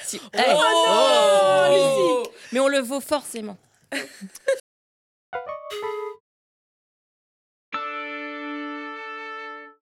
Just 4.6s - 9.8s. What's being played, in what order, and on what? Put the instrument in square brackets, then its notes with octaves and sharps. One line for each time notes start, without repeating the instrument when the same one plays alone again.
[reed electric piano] B4 F5 F#5
D5 D#5 C#6
[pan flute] G#4
[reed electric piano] A4 B5
[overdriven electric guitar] D4 [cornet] A4 [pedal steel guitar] E6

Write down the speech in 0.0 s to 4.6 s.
Si- Oh, Oh, Mais on le vaut forcément.